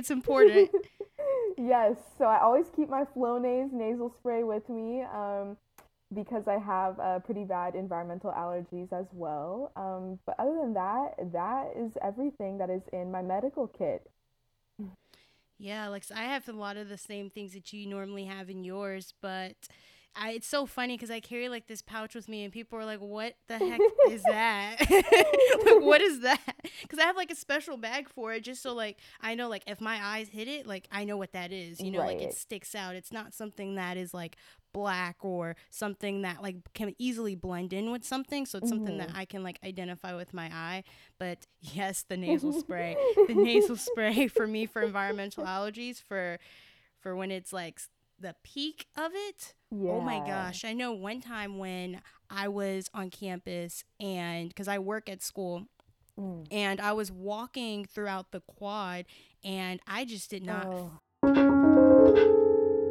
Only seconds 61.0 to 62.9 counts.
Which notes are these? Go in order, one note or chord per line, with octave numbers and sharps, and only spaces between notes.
C#4
C#4
C#4
D#4
C5
C5
A4
G#4
A4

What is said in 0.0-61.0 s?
It's important. yes. So I always keep my Flonase nasal spray with me. Um, because I have uh, pretty bad environmental allergies as well. Um, but other than that, that is everything that is in my medical kit. Yeah, like I have a lot of the same things that you normally have in yours, but I, it's so funny because I carry like this pouch with me, and people are like, "What the heck is that? like, what is that?" Because I have like a special bag for it, just so like I know like if my eyes hit it, like I know what that is. You know, right. like it sticks out. It's not something that is like black or something that like can easily blend in with something. So it's mm-hmm. something that mm-hmm. I can like identify with my eye. But yes, the nasal spray, the nasal spray for me for environmental allergies for for when it's like the peak of it. Yeah. Oh my gosh. I know one time when I was on campus and because I work at school mm. and I was walking throughout the quad and I just did not oh.